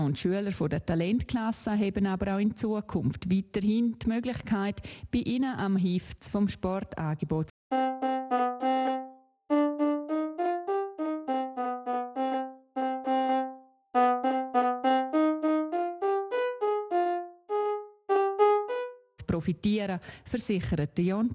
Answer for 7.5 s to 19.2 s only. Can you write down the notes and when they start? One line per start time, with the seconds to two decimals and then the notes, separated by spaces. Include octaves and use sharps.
7.72 C4
8.02 C4
8.31 B3
8.61 C4
9.50 D4
9.79 D4
10.09 D#4
10.39 F4
10.68 G4
10.99 D#4
11.28 C4
11.57 B3
11.87 B3
12.16 C4
12.77 C4
13.06 C4
13.95 B3
14.24 C4
14.55 B3
14.84 C4
15.13 D#4
15.43 D#4
15.73 F4
16.02 G4
16.32 B4
16.61 G#4
16.92 F4
17.50 G#4
18.10 G4
18.39 G#4
18.69 B4